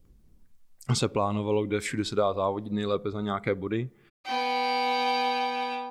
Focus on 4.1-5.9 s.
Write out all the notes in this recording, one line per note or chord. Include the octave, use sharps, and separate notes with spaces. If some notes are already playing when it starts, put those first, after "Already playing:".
B3 G5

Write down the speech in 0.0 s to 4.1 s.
se plánovalo, kde všude se dá závodit nejlépe za nějaké body